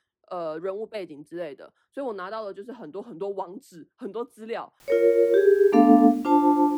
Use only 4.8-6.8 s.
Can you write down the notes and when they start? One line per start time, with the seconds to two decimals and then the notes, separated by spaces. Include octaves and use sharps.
4.88 F4 A#4 C#5
5.34 G4 G#4
5.72 A3 B3 D4 A4 F5
6.25 D4 F4 C5 A5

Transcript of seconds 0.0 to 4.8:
呃，人物背景之类的，所以我拿到的就是很多很多网址，很多资料。